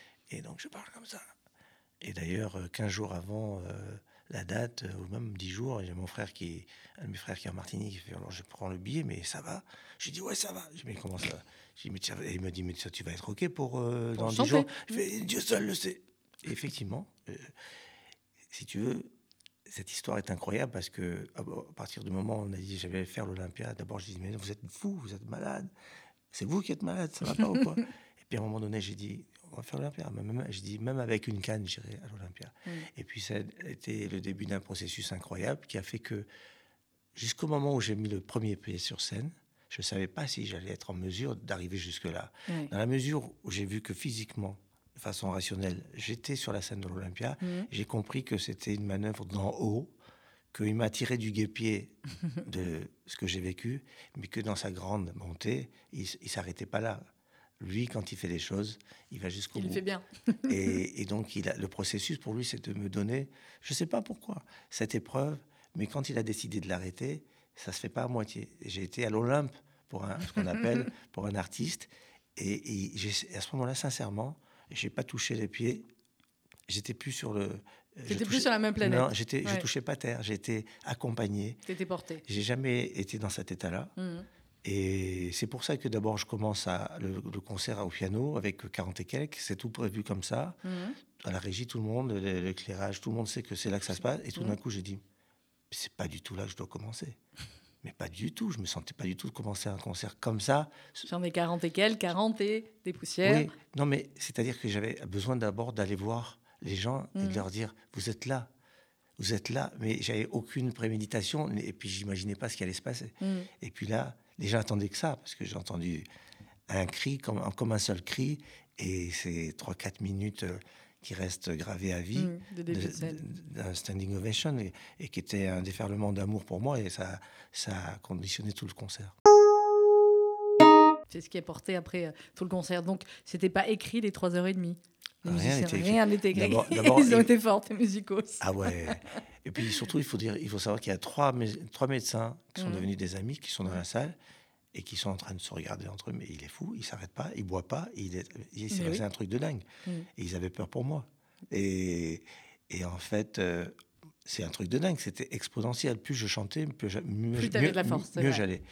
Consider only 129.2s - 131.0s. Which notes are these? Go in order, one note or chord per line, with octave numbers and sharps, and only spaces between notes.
G#4
D#4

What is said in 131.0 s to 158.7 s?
C'est ce qui est porté après euh, tout le concert. Donc, c'était pas écrit les trois heures et demie. Les Rien musiciens, n'était écrit. Ils ont été forts, les musicaux. Ah ouais. Et puis surtout, il faut dire, il faut savoir qu'il y a trois, mé- trois médecins qui sont devenus des amis, qui sont dans la salle et qui sont en train de se regarder entre eux. Mais il est fou, il s'arrête pas, il boit pas, il est, c'est oui. un truc de dingue. Et ils avaient peur pour moi. Et, et en fait, euh, c'est un truc de dingue. C'était exponentiel. Plus je chantais, plus j'a- mieux, Plus mieux- de la force, mieux j'allais.